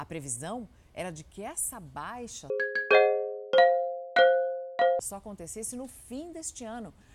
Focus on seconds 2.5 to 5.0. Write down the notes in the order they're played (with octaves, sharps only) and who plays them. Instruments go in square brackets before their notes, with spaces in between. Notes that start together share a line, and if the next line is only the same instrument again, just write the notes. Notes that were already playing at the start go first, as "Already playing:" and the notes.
Already playing: [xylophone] G#4 C5
G#6
G#6
G#4 C5 D#5 F#5 G6
C5 F5
C5 F5 F#6
C5 F5